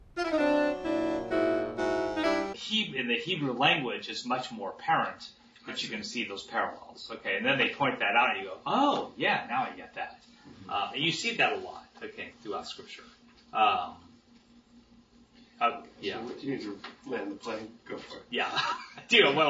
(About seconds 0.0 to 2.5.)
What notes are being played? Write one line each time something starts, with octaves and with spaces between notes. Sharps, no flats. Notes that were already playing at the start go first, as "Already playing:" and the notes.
F4
E4
D#4
F#3 C4 D4
A#2 D4 E4
G#2 E4 F#4
G#2 E4 F#4
D#4
G3 D4 E4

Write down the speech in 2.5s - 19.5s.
he in the Hebrew language it's much more apparent that you can see those parallels. Okay, and then they point that out and you go, oh yeah, now I get that. Uh, and you see that a lot. Okay, throughout Scripture. Um, uh, yeah, So you need to land the plane. Go for it. yeah. Dude, I want